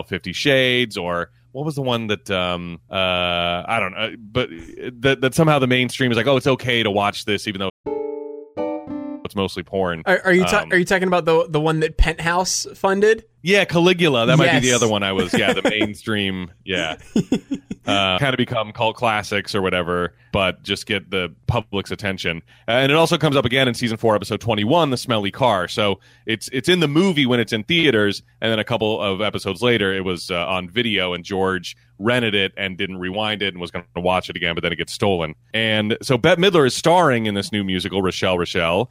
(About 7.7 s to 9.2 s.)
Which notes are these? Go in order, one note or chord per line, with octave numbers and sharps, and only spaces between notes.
D4 G#4 A4
D#4 B4 D5 F#5 A5
C4 D4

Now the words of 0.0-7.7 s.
Fifty Shades or what was the one that um uh I don't know, but that that somehow the mainstream is like, oh, it's okay to watch this even though